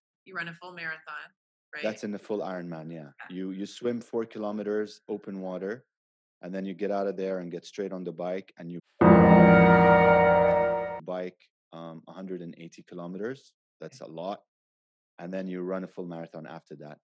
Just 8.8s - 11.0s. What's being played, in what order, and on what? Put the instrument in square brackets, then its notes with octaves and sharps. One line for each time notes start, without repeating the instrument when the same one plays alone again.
[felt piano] A1 F2 G#2 [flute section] A#4 D5 F#5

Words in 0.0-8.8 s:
You run a full marathon right? That's in the full Ironman. Yeah, Yeah. you you swim four kilometers open water, and then you get out of there and get straight on the bike, and you